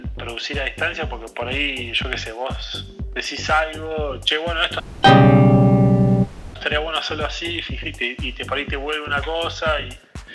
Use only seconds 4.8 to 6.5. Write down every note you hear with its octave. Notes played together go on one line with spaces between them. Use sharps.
B1 C#3 G3 G#3 D#5 G5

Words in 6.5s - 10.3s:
estaría bueno hacerlo así, fíjate, y te, por ahí te vuelve una cosa y